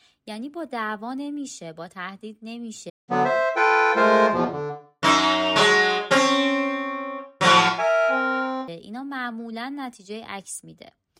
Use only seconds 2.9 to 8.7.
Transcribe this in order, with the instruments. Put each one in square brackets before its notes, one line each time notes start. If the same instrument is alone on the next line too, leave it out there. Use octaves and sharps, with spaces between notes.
[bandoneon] D3 F#3 B3
C5 E5
F4 A4 B4 G5
G#3 A3 F4 A#4 C5
E2 B2 F3
D3
[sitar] F#2 D#4
F#3 G#3
C4 C#4
A2 F3 F#3
[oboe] A#4 [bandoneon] E5 G#5
[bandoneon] C4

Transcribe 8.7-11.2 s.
اینا معمولا نتیجه عکس میده.